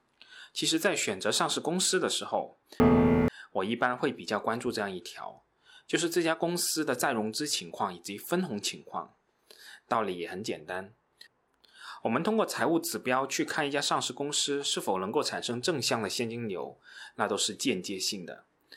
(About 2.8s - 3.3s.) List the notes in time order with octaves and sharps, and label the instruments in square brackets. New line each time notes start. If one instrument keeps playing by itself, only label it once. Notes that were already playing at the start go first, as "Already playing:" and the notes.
Already playing: [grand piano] F#1 E2 B2 A3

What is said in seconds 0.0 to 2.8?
其实，在选择上市公司的时候，